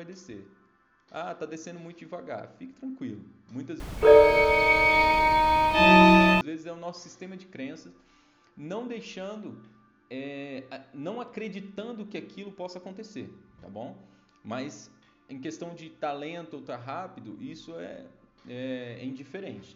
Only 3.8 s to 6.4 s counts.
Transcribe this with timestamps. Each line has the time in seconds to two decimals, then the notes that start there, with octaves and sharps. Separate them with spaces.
4.03 D#4 A4 A#4 D5 C#7
5.72 F#3 E4 D#5 A5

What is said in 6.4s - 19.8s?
vezes é o nosso sistema de crenças não deixando, é, não acreditando que aquilo possa acontecer, tá bom? Mas em questão de talento ou tá rápido, isso é, é, é indiferente,